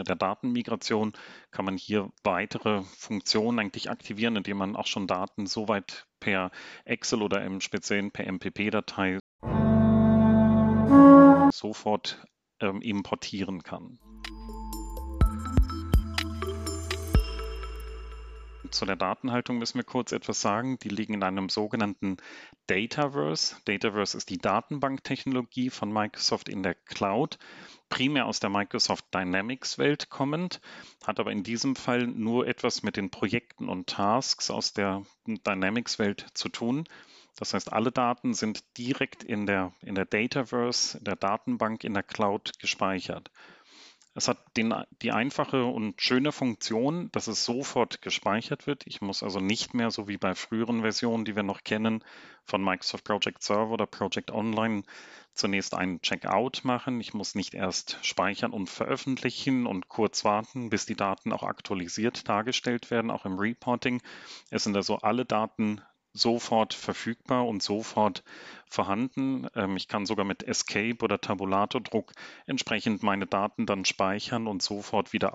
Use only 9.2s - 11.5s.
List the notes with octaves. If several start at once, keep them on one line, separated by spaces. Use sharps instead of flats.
G1 A3
F2 E3 C#4